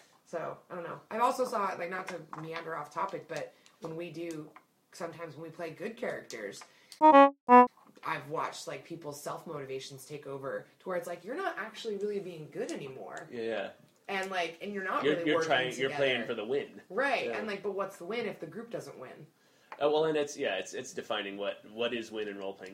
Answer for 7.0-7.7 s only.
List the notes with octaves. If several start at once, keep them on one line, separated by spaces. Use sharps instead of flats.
D#4
C#4
B3